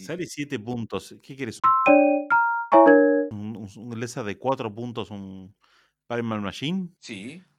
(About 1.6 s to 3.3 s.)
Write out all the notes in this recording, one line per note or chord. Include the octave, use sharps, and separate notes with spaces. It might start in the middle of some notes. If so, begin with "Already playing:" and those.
C6 E6
D4 C#5 D5 G5 D#7
A#5 F6
E4 C#5 E5 G#5 A#5 C#6
D4 A#4 C#5 G#6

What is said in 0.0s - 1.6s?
Sale 7 puntos. ¿Qué quieres?